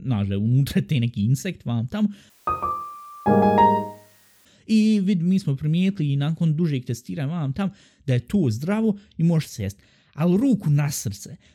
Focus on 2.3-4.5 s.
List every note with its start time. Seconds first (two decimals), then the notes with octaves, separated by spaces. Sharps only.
2.47 D#6
2.62 D6
3.26 G#2 G3 A#3 G#5
3.42 G#5
3.58 A#5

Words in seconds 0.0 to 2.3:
unutra te neki insekt vam tamo,